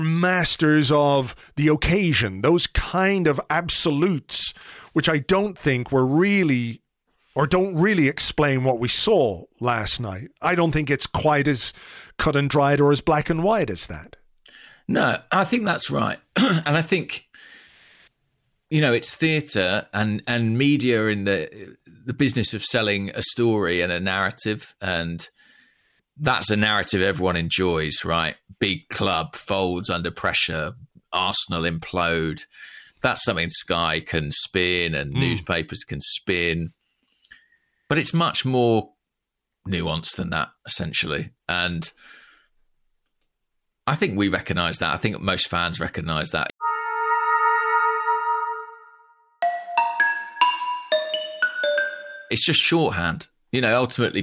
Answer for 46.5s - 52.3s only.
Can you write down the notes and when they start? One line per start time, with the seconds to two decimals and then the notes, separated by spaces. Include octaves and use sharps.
46.61 A4 A#5 D#6 F6
49.42 F5
49.78 A#5
50.00 G#6
50.41 B5
50.92 D#5
51.14 F#7
51.42 F#6
51.64 D5
51.78 G6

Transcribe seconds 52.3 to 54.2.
It's just shorthand. You know, ultimately,